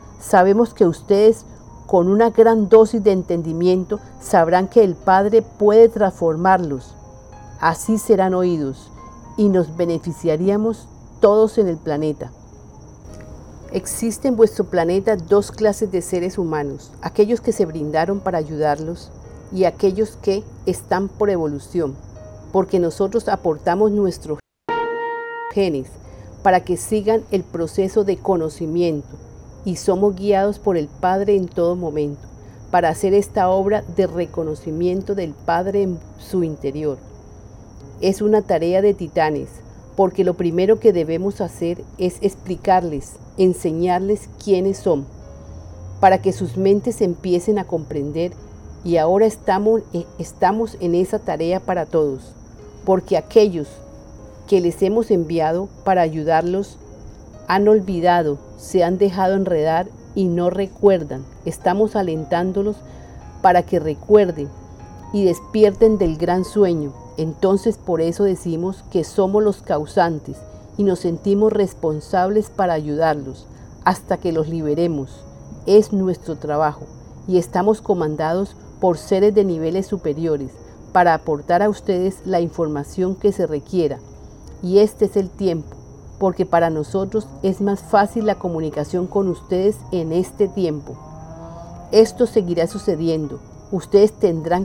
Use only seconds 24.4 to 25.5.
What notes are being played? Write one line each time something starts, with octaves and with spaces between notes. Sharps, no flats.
A#4